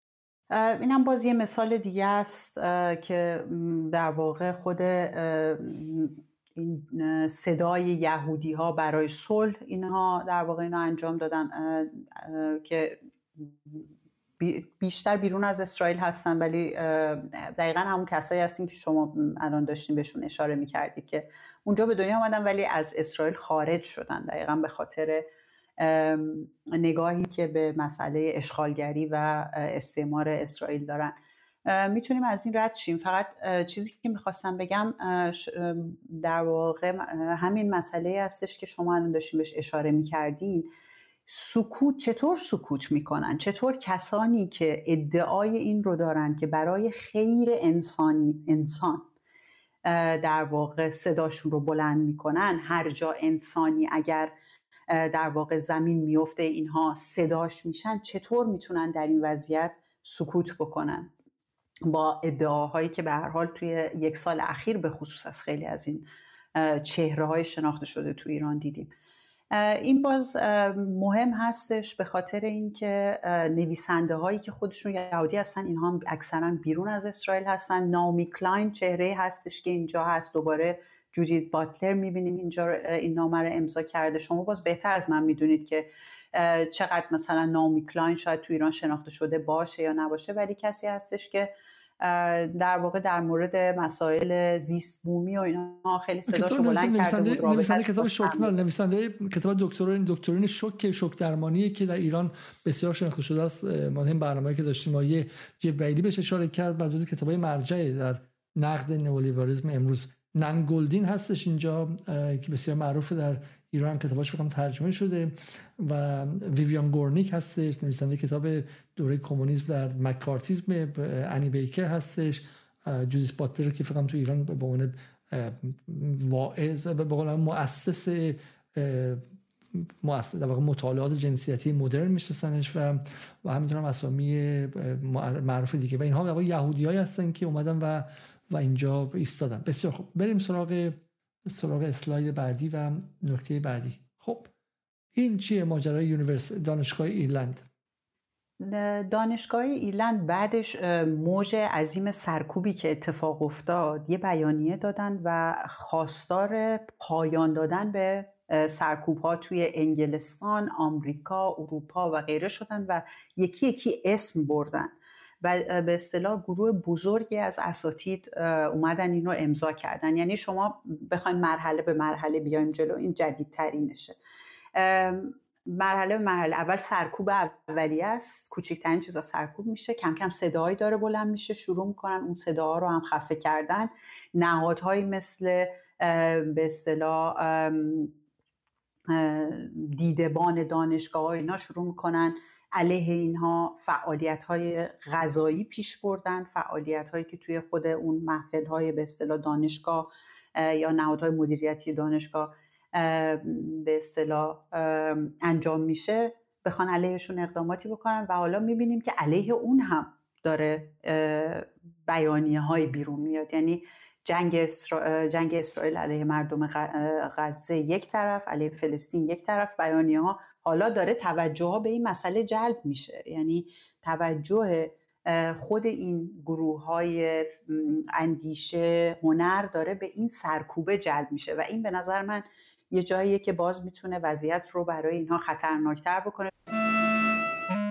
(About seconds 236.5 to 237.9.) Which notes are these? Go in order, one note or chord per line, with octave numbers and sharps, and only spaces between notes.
A3 E5
F#3
G#3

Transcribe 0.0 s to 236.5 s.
این هم باز یه مثال دیگه است که در واقع خود این صدای یهودی ها برای صلح اینها در واقع اینا انجام دادن که بیشتر بیرون از اسرائیل هستن ولی دقیقا همون کسایی هستین که شما الان داشتین بهشون اشاره می‌کردید که اونجا به دنیا آمدن ولی از اسرائیل خارج شدن دقیقا به خاطر نگاهی که به مسئله اشغالگری و استعمار اسرائیل دارن. می‌تونیم از این رد شیم. فقط چیزی که می‌خواستم بگم در واقع همین مسئله هستش که شما الان داشتین بهش اشاره می‌کردین. سکوت چطور سکوت می‌کنن؟ چطور کسانی که ادعای این رو دارن که برای خیر انسانی انسان در واقع صداشون رو بلند می‌کنن هر جا انسانی اگر در واقع زمین میفته اینها صداش میشن چطور می‌تونن در این وضعیت سکوت بکنن؟ با ادعاهایی که به هر حال توی یک سال اخیر به خصوص از خیلی از این چهره های شناخته شده تو ایران دیدیم. این باز مهم هستش به خاطر اینکه نویسنده هایی که خودشون یهودی هستن اینها اکثرا بیرون از اسرائیل هستن. نامی کلاین چهره هستش که اینجا هست دوباره جودیت باتلر می‌بینیم اینجا این نامه رو امضا کرده. شما باز بهتر از من می‌دونید که چقدر مثلا نامی کلاین شاید تو ایران شناخته شده باشه یا نباشه. ولی کسی هستش که در واقع در مورد مسائل زیست بومی و اینا خیلی صداشو بلند کرده بود. نویسنده کتاب شوکنال نویسنده کتاب دکترین دکترین شوک شوک درمانی که در ایران بسیار شناخته شده است. ما هم برنامه‌ای که داشتیم ما یه جبرائیلی بهش اشاره کرد بعد کتابای مرجعی در نقد نئولیبرالیسم امروز. ننگلدین هستش اینجا که بسیار معروف در ایران کتاباش فکرم ترجمه شده و ویویان گورنیک هستش نویسنده کتاب دوره کمونیسم در مکارتیزم انی بیکر هستش جودیس باتلر که فکرم تو ایران به عنوان واعظ به قول مؤسس مطالعات جنسیتی مدرن میشناسنش و و همینطور هم اسامی معروف دیگه. و اینها در یهودیایی هستن که اومدن و و اینجا ایستادن بسیار خوب. بریم سراغ سراغ اسلاید بعدی و نکته بعدی. خب این چیه؟ ماجرای University دانشگاه ایرلند. دانشگاه ایرلند بعدش موج عظیم سرکوبی که اتفاق افتاد یه بیانیه دادن و خواستار پایان دادن به سرکوب ها توی انگلستان، آمریکا، اروپا و غیره شدن و یکی یکی اسم بردن. و به اصطلاح گروه بزرگی از اساتید اومدن این رو امضا کردن. یعنی شما بخوایم مرحله به مرحله بیایم جلو این جدیدترینشه. مرحله به مرحله. اول سرکوب اولیه است. کوچکترین چیزا سرکوب میشه. کم کم صدایی داره بلند میشه. شروع می‌کنن اون صداها رو هم خفه کردن. نهادهایی مثل به اصطلاح دیدبان دانشگاه ها اینا شروع می‌کنن. علیه اینها فعالیت های غذایی پیش بردن فعالیت هایی که توی خود اون محفل های به اصطلاح دانشگاه یا نهادهای مدیریتی دانشگاه به اصطلاح انجام میشه بخوان علیهشون اقداماتی بکنن و حالا می‌بینیم که علیه اون هم داره بیانیه های بیرون میاد. یعنی جنگ, اسرا... جنگ اسرائیل علیه مردم غزه یک طرف علیه فلسطین یک طرف. بیانیه ها حالا داره توجه ها به این مسئله جلب میشه. یعنی توجه خود این گروه های اندیشه هنر داره به این سرکوبه جلب میشه و این به نظر من یه جاییه که باز می‌تونه وضعیت رو برای اینها خطرناکتر بکنه.